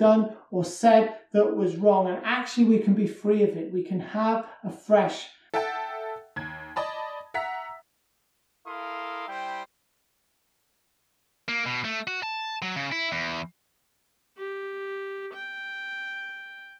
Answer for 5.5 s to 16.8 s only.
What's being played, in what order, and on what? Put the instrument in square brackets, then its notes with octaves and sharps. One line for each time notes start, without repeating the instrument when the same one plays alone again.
[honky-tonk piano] A4 E5 F#5 G5 A5
D#2 G#6
D5 D#5 A5 B5
E5 F#5 A#5 E6 B6
[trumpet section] E4 A4 A#4 F5 C6 D#6
G3 E4 C5 G5
[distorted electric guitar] A#3
B2
A3
F#4
A5
F#3
C#3
E4
E2
[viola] G4
G5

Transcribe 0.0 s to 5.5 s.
done or said that was wrong. And actually, we can be free of it. We can have a fresh